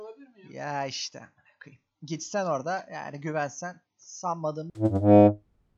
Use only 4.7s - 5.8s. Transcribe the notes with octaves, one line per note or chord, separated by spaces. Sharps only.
A2
G2
G#2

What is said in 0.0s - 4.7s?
olabilir mi ya? Ya işte. Gitsen orada yani güvensen sanmadığın